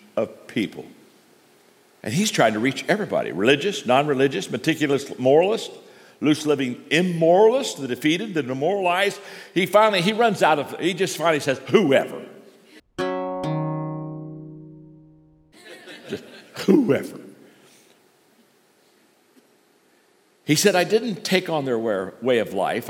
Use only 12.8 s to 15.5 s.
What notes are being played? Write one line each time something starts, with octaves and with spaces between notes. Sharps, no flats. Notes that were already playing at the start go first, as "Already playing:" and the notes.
F#3 C#4 E5
D#3